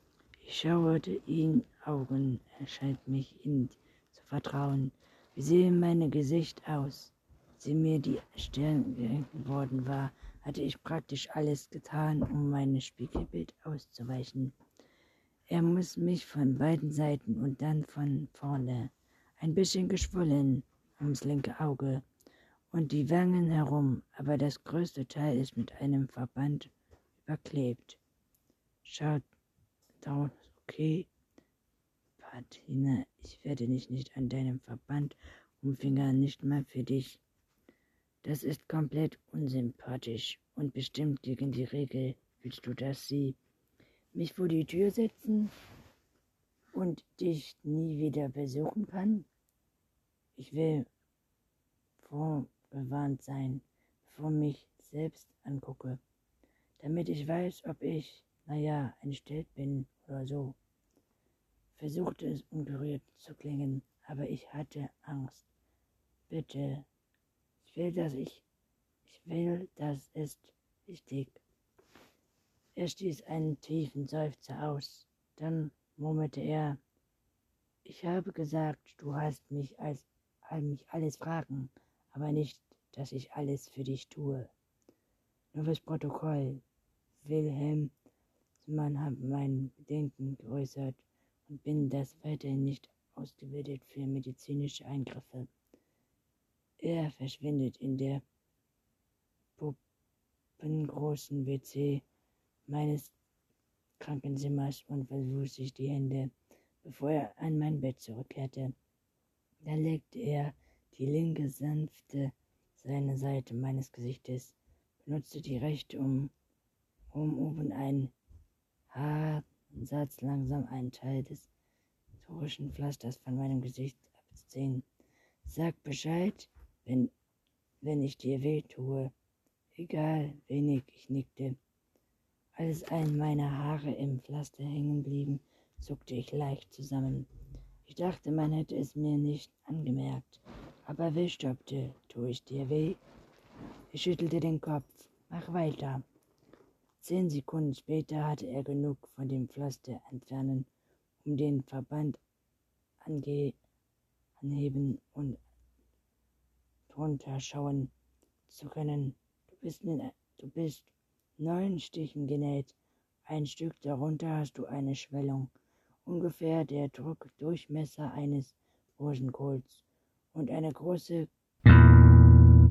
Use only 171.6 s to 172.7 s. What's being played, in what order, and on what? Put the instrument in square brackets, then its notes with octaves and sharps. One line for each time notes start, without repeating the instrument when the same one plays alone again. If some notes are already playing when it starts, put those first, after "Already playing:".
[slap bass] E2 A#2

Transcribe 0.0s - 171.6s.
Ich schaute ihn Augen, er scheint mich ihm zu vertrauen. Wie sehe meine Gesicht aus? Sie mir die Stirn geworden war, hatte ich praktisch alles getan, um meinem Spiegelbild auszuweichen. Er muss mich von beiden Seiten und dann von vorne. Ein bisschen geschwollen ums linke Auge und die Wangen herum, aber das größte Teil ist mit einem Verband überklebt. Schaut dauert okay. Patina, ich werde dich nicht an deinem Verband umfingern, nicht mal für dich. Das ist komplett unsympathisch und bestimmt gegen die Regel. Willst du, dass sie mich vor die Tür setzen und dich nie wieder besuchen kann? Ich will vorgewarnt sein, bevor mich selbst angucke, damit ich weiß, ob ich, naja, entstellt bin oder so. Versuchte es ungerührt zu klingen, aber ich hatte Angst. Bitte, ich will, dass ich, ich will, das ist wichtig. Er stieß einen tiefen Seufzer aus. Dann murmelte er, ich habe gesagt, du hast mich als mich alles fragen, aber nicht, dass ich alles für dich tue. Nur fürs Protokoll. Wilhelm man hat mein Bedenken geäußert und bin das weiterhin nicht ausgebildet für medizinische Eingriffe. Er verschwindet in der puppengroßen WC meines Krankenzimmers und versucht sich die Hände, bevor er an mein Bett zurückkehrte. Da legte er die linke sanfte seine Seite meines Gesichtes, benutzte die rechte, um, um oben ein Satz langsam einen Teil des historischen Pflasters von meinem Gesicht abziehen. Sag Bescheid, wenn, wenn ich dir weh tue. Egal, wenig, ich nickte. Als ein meiner Haare im Pflaster hängen blieben, zuckte ich leicht zusammen. Ich dachte, man hätte es mir nicht angemerkt. Aber Will stoppte. Tue ich dir weh? Ich schüttelte den Kopf. Mach weiter. Zehn Sekunden später hatte er genug von dem Pflaster entfernen, um den Verband ange anheben und drunter schauen zu können. Du bist, mit, du bist neun Stichen genäht. Ein Stück darunter hast du eine Schwellung, ungefähr der Druckdurchmesser eines Rosenkohls und eine große